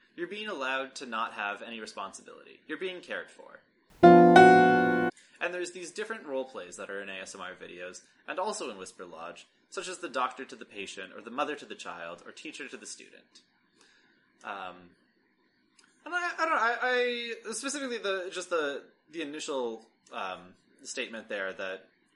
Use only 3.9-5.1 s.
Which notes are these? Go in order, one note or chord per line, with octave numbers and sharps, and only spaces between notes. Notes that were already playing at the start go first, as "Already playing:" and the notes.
F3 B3 D4 F4
F#4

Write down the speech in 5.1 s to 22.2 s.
And there's these different role plays that are in ASMR videos and also in Whisper Lodge, such as the doctor to the patient, or the mother to the child, or teacher to the student. Um, I, I specifically the just the the initial um, statement there that